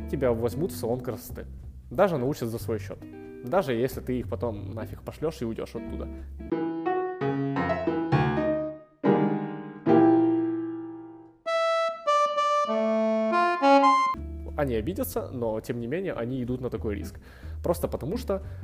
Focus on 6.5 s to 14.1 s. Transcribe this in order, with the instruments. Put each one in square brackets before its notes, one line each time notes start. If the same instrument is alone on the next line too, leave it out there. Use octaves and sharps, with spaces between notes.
[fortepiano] E3
F#4
C#3
F2
E5
E3
D2
D#4
D3 D#3 G3 G#3 A#3 D4
A#2 E3 F3 A#3 E4 G4
[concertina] E5
D5
D5
A3
F4
C#4
C6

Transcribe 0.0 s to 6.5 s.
тебя возьмут в салон красоты. Даже научат за свой счет. Даже если ты их потом нафиг пошлешь и уйдешь оттуда.